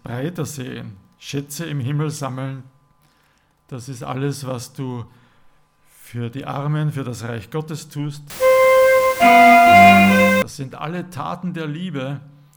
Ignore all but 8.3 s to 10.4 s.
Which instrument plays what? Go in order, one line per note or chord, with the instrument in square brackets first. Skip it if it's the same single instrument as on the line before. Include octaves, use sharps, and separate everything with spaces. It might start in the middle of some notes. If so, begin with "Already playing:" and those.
[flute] C5
[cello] B3 [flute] F5
[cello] G2 F4
C5